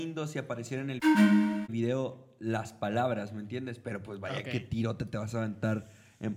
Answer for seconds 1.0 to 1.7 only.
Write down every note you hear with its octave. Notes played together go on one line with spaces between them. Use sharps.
D#4
G#3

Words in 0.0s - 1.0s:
lindo si apareciera en el